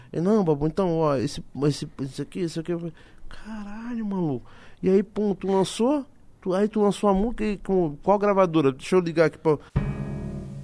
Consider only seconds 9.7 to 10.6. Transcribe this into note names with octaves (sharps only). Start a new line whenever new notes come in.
D1 C#3 G3 G#3